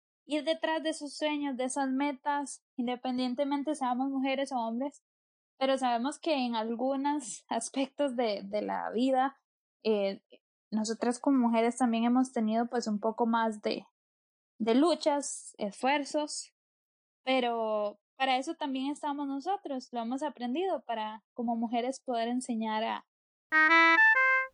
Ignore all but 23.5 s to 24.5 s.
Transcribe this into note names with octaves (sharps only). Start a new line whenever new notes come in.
D#4
E4
A5
C5